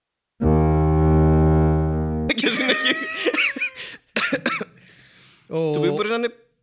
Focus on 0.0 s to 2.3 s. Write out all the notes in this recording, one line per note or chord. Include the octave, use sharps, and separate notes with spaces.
D#2 A#3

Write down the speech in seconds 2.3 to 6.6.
Και συνεχίζει. Το οποίο μπορεί να είναι